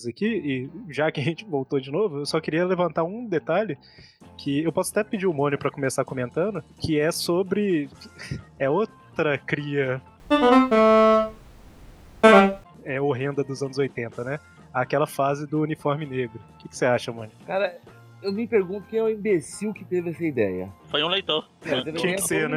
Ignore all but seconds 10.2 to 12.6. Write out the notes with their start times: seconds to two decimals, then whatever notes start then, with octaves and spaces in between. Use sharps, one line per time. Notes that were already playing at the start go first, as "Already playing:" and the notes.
10.31 D4
10.42 B3
10.51 C4
10.71 A3
12.23 A3
12.33 G3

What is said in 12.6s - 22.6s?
é, horrenda dos anos 80, né? Aquela fase do uniforme negro. O que, você acha, Mônio? Cara, eu me pergunto quem é o imbecil que teve essa ideia. Foi um leitor. É, Tinha que ideia ser, do né?